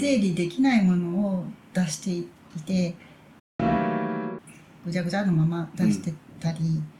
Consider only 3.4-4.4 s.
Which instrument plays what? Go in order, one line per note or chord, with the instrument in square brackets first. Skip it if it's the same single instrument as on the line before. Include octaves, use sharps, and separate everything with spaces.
[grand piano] D#3 E3 F#3 G3 A3 A#3